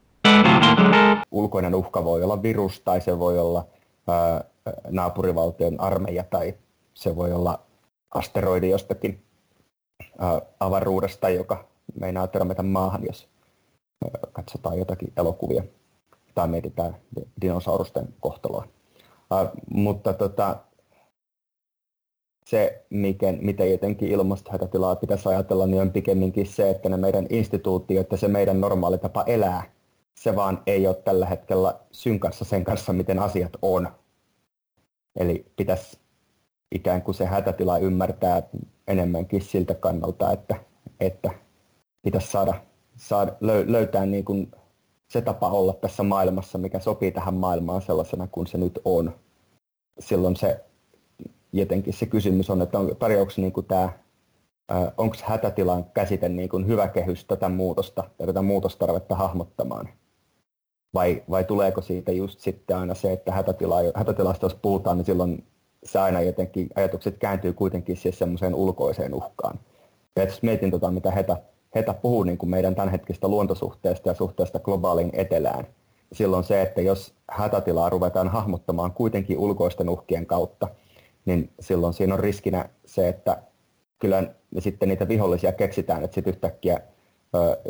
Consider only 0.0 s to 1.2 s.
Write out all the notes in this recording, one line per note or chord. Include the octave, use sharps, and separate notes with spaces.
G#3 A4 B4 D5 F#5
D2 A2 C3 F#3 F4
D#2 A2 A#3 C6
D3 F#3 G#3
G#3 A4 A#4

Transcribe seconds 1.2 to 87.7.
ulkoinen uhka voi olla virus tai se voi olla ää, naapurivaltion armeija tai se voi olla asteroidi jostakin avaruudesta, joka meinaa törmätä maahan, jos katsotaan jotakin elokuvia tai mietitään dinosaurusten kohtaloa. Mutta tota, se, miten, miten jotenkin ilmastohätätilaa pitäisi ajatella, niin on pikemminkin se, että ne meidän instituutiot ja se meidän normaali tapa elää, se vaan ei ole tällä hetkellä synkassa sen kanssa, miten asiat on. Eli pitäisi ikään kuin se hätätila ymmärtää enemmänkin siltä kannalta, että, että pitäisi saada, saada löytää niin kuin se tapa olla tässä maailmassa, mikä sopii tähän maailmaan sellaisena kuin se nyt on. Silloin se jotenkin se kysymys on, että on, tarjoako niin kuin tämä, onko hätätilan käsite niin kuin hyvä kehys tätä muutosta ja tätä muutostarvetta hahmottamaan vai, vai tuleeko siitä just sitten aina se, että hätätila, hätätilasta jos puhutaan, niin silloin se aina jotenkin, ajatukset kääntyy kuitenkin siis semmoiseen ulkoiseen uhkaan. Ja jos mietin tota, mitä Heta, Heta puhuu niin kuin meidän tämänhetkistä luontosuhteesta ja suhteesta globaaliin etelään, silloin se, että jos hätätilaa ruvetaan hahmottamaan kuitenkin ulkoisten uhkien kautta, niin silloin siinä on riskinä se, että kyllä me sitten niitä vihollisia keksitään, että sitten yhtäkkiä